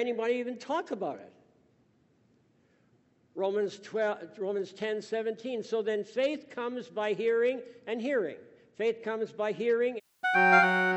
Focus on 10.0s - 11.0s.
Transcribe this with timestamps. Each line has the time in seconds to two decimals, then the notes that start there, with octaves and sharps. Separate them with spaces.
10.24 F#5
10.34 F#3 G5
10.52 F5
10.62 F#3 F#5